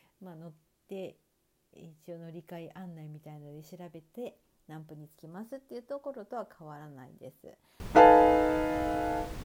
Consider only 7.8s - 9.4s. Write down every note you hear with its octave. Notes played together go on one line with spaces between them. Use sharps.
D#4 A4 B4 F5 G#5 A5